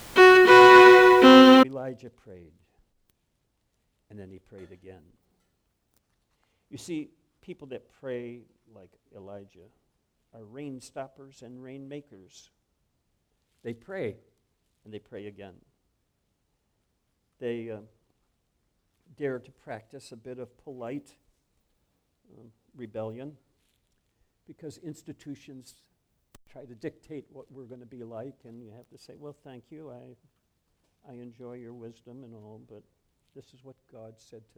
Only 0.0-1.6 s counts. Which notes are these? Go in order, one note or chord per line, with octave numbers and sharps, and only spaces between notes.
F#4
F#4 B4
C4